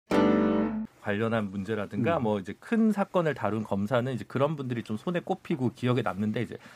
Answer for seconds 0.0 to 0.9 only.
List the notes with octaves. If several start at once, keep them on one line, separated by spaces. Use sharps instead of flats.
G1 D3 G3 A3 B3 D4 D#4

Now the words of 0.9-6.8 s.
관련한 문제라든가 음. 뭐 이제 큰 사건을 다룬 검사는 이제 그런 분들이 좀 손에 꼽히고 기억에 남는데 이제